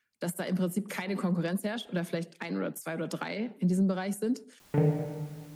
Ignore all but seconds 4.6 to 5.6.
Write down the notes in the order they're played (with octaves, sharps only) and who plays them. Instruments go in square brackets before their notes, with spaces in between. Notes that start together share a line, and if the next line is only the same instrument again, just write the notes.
[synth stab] D3 D#3